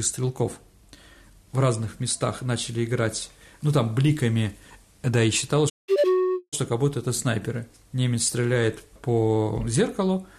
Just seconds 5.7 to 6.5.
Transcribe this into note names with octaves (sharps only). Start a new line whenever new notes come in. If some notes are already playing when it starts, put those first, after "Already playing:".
G4
D5
F#4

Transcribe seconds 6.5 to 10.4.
что как будто это снайперы. Немец стреляет по зеркалу,